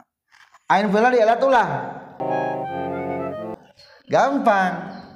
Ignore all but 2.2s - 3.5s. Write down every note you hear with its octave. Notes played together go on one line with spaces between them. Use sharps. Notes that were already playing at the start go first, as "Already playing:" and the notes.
Already playing: C3 D#3 F#3
G#5
F#2 C#3 F3 G5
F5
F#5
F#5
E5
A2 F3 A3 D#5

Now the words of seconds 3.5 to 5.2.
gampang.